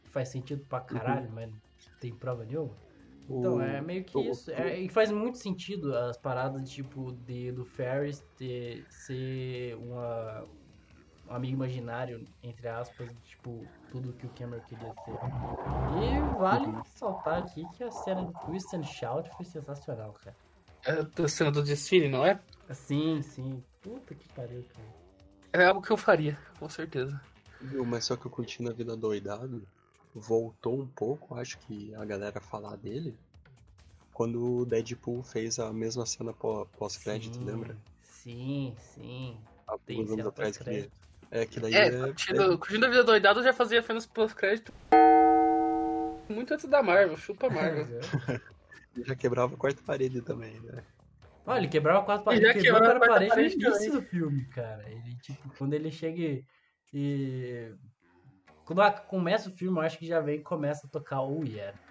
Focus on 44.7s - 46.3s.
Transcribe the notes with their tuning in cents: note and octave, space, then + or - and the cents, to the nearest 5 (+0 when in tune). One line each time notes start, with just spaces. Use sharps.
E4 -30 A#4 -45 F#5 +30